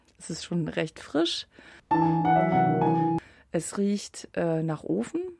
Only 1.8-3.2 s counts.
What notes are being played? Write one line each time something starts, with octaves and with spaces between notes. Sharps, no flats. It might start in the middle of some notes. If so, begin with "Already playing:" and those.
E3 A5
E3 G#5
E3 F#5
F#3 E5
C3 F#5
D#3
E3 G#5
E3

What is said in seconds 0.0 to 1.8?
Es ist schon recht frisch.